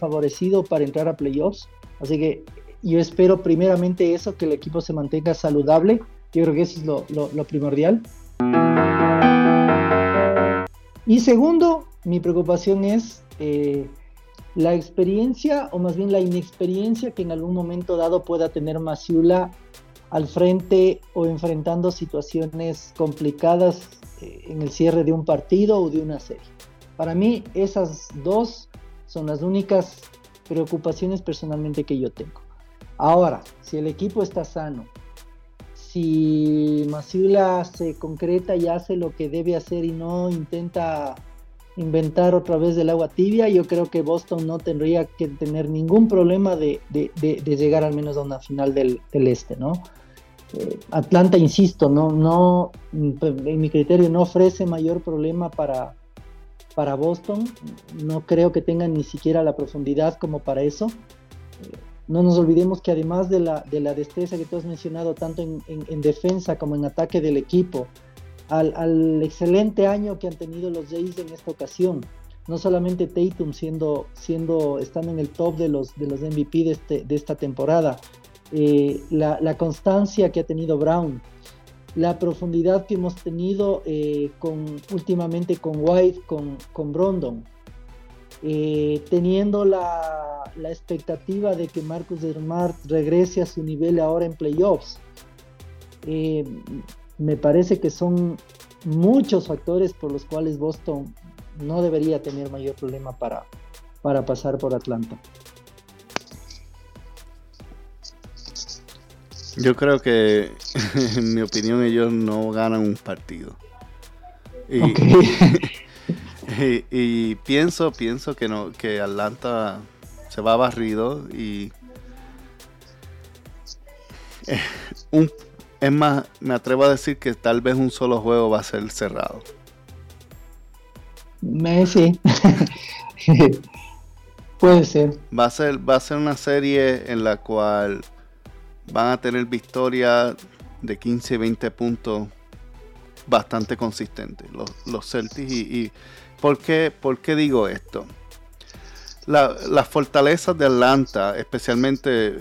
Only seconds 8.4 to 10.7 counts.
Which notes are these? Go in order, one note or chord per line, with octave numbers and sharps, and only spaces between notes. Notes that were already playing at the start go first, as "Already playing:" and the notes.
Already playing: B2
E3
F#2
E3
B3 G5
E3
F#2
F#2
G3
F#2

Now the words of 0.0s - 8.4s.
favorecido para entrar a playoffs. Así que yo espero primeramente eso, que el equipo se mantenga saludable. Yo creo que eso es lo, primordial.